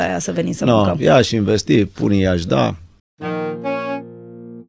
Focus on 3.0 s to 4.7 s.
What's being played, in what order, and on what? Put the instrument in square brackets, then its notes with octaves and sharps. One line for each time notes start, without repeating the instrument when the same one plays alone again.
[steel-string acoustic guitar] A#2 F3 A#3 [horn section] D#3
[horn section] C#4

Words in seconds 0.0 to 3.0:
aia să veni să no, mâncăm. ea aș investi, pune i-aș da,